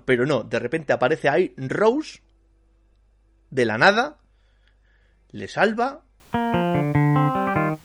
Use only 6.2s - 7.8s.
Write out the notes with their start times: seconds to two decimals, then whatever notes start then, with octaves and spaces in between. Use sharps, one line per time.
6.34 A#3
6.54 F3
6.75 D3
6.95 D3
7.16 C4
7.35 G3
7.47 G4
7.56 D#3 F4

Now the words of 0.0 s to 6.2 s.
pero no, de repente aparece ahí Rose de la nada, le salva,